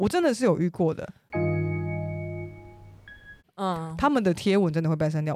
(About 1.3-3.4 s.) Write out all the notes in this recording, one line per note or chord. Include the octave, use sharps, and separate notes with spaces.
G2 D#3 F4 D#5 G#5 C#7
G#6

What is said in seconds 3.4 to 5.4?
嗯，他们的贴文真的会被删掉。